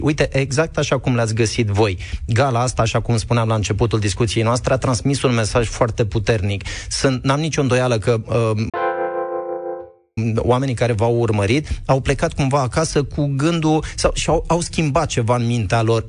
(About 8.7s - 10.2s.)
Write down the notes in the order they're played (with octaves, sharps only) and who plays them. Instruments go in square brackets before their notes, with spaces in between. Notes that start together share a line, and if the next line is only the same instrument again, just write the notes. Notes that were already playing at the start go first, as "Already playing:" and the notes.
[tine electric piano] F4 A4 B4 C5 G5